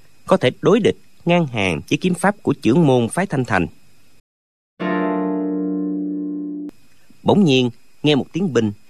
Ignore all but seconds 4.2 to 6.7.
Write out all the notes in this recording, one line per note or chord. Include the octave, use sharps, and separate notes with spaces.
F#3 A3 D4 F4 G#4 A#4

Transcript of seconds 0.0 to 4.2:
có thể đối địch ngang hàng với kiếm pháp của trưởng môn phái thanh thành.